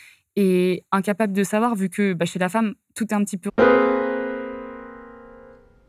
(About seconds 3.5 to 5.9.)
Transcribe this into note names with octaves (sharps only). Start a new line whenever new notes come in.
A#3 C4 G#4 A#4 B4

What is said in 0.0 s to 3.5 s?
et incapable de savoir, vu que bah, chez la femme, tout est un petit peu